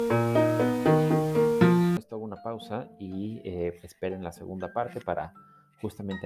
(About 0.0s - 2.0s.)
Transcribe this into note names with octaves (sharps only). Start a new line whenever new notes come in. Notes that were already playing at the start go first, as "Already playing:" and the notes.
Already playing: A#3
A#2
D#4
B3
D#3
D#3
A#3
F3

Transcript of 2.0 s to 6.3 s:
esto hago una pausa y eh, esperen la segunda parte para justamente